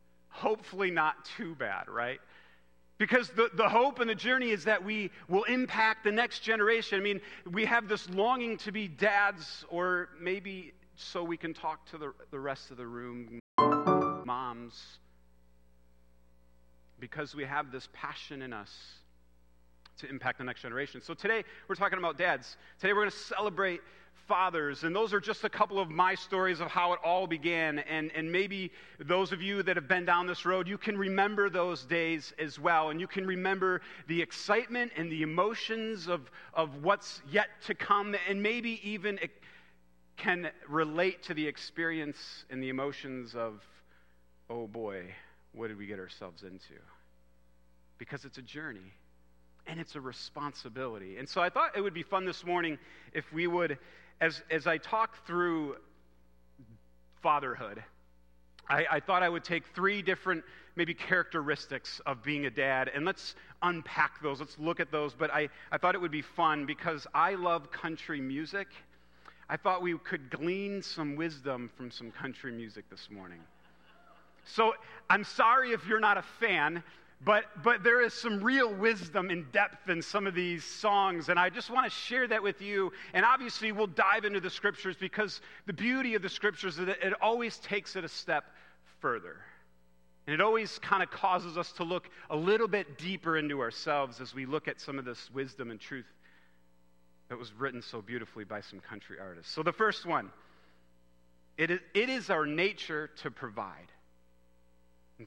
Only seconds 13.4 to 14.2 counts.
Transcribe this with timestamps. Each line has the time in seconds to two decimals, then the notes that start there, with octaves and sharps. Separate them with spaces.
13.58 B2 A3 D4 C6
13.72 E6
13.86 F#2 D3 F#3 D6
14.01 D6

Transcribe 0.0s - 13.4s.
Hopefully, not too bad, right? Because the, the hope and the journey is that we will impact the next generation. I mean, we have this longing to be dads, or maybe so we can talk to the, the rest of the room,